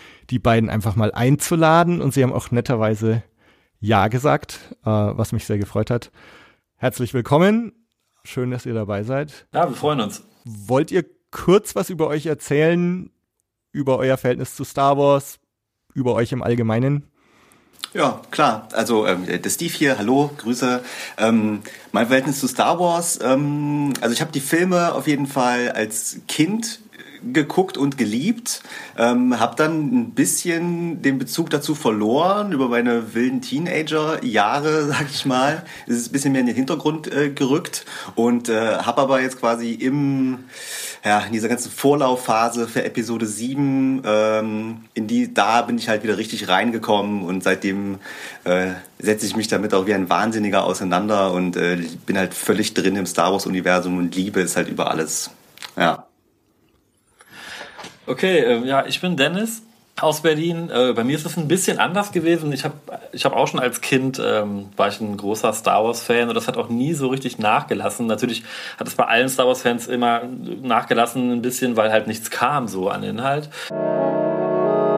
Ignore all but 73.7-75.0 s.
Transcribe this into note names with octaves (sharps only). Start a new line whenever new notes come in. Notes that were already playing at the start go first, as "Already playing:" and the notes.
Already playing: D#3 F#3 A3
D#4
C#4
E4
D#4
E4
F#4
F#4
G#4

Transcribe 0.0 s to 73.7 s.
die beiden einfach mal einzuladen. Und sie haben auch netterweise Ja gesagt, äh, was mich sehr gefreut hat. Herzlich willkommen. Schön, dass ihr dabei seid. Ja, wir freuen uns. Wollt ihr kurz was über euch erzählen? Über euer Verhältnis zu Star Wars? Über euch im Allgemeinen? Ja, klar. Also ähm, der Steve hier, hallo, Grüße. Ähm, mein Verhältnis zu Star Wars, ähm, also ich habe die Filme auf jeden Fall als Kind geguckt und geliebt, ähm, habe dann ein bisschen den Bezug dazu verloren über meine wilden Teenager-Jahre, sag ich mal. Es ist ein bisschen mehr in den Hintergrund äh, gerückt und äh, habe aber jetzt quasi im ja, in dieser ganzen Vorlaufphase für Episode 7, ähm, in die, da bin ich halt wieder richtig reingekommen und seitdem äh, setze ich mich damit auch wie ein Wahnsinniger auseinander und äh, bin halt völlig drin im Star Wars-Universum und liebe es halt über alles. Ja. Okay, äh, ja, ich bin Dennis aus Berlin. Äh, bei mir ist es ein bisschen anders gewesen. Ich habe ich hab auch schon als Kind, ähm, war ich ein großer Star Wars-Fan und das hat auch nie so richtig nachgelassen. Natürlich hat es bei allen Star Wars-Fans immer nachgelassen ein bisschen, weil halt nichts kam so an Inhalt.